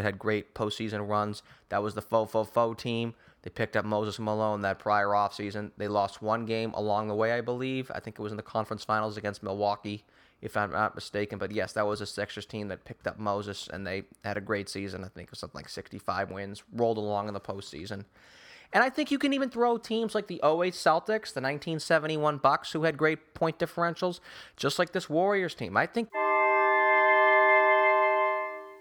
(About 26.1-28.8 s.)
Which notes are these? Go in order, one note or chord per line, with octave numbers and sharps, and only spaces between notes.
D#4 G4 A5 C6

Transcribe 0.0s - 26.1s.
that had great postseason runs, that was the fo fo fo team. They picked up Moses Malone that prior offseason. They lost one game along the way, I believe. I think it was in the conference finals against Milwaukee if I'm not mistaken. But yes, that was a Sixers team that picked up Moses, and they had a great season. I think it was something like 65 wins, rolled along in the postseason. And I think you can even throw teams like the 08 Celtics, the 1971 Bucks, who had great point differentials, just like this Warriors team. I think